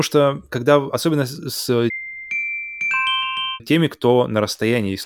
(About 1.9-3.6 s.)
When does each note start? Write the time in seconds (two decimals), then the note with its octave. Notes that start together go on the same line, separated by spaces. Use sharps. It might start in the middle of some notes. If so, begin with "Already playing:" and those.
Already playing: C7
2.31 D7
2.81 D7
2.91 C6 G6 E7
3.07 G7
3.23 F7
3.37 G7